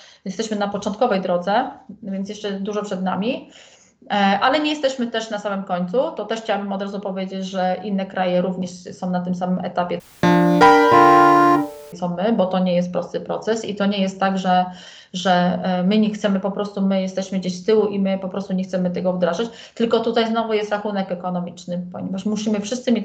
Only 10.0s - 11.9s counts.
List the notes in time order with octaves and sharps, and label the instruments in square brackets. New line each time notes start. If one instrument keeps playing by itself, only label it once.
[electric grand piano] F3 [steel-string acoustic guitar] D4
[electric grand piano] A#4 G5 B5
[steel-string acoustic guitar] D3 [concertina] F4